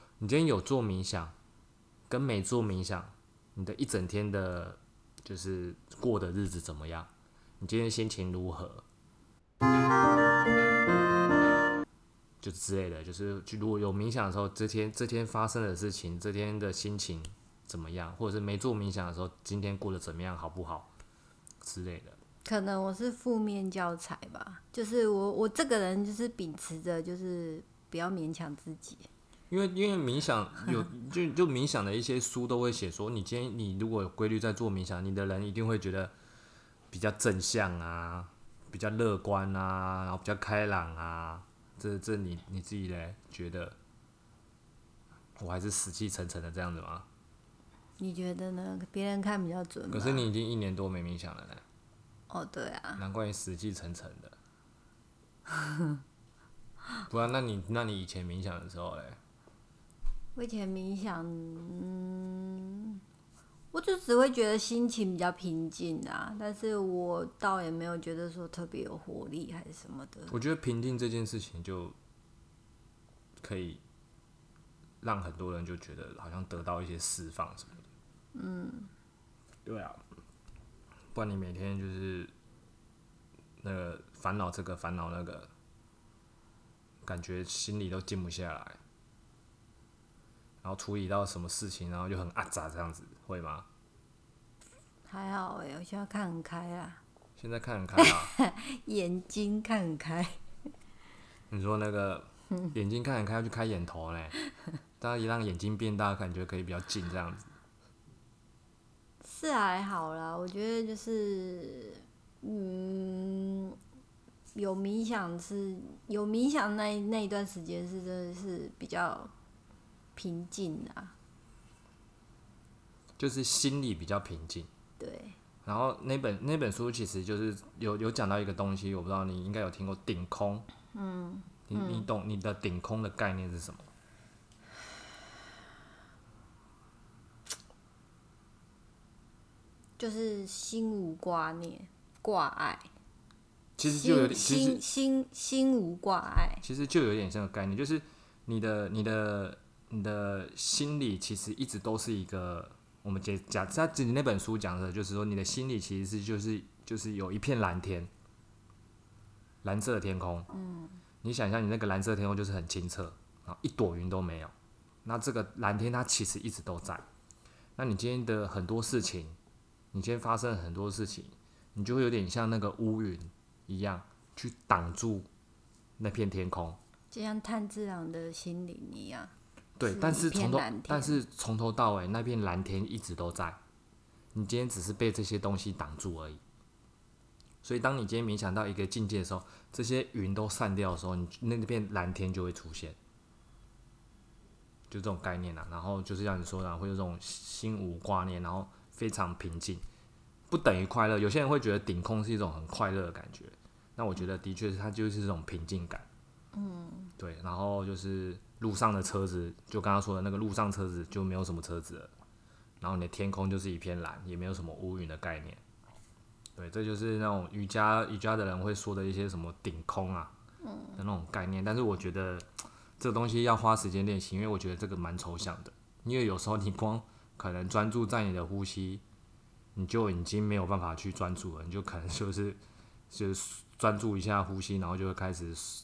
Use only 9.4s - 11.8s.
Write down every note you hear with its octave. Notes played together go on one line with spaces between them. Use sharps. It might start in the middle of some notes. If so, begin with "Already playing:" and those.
C3 F4 G#4
G4 A#4
D4
A#4 D5
A#3 D5 F5
F3 C5 D#5
D4 A#4 D5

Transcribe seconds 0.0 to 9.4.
你今天有做冥想，跟没做冥想，你的一整天的，就是过的日子怎么样？你今天心情如何？